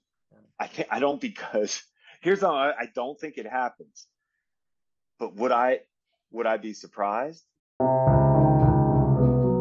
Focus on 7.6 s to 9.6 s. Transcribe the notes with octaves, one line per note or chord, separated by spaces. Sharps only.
C3
C#2
D#3
C#2
C2
B3
F#3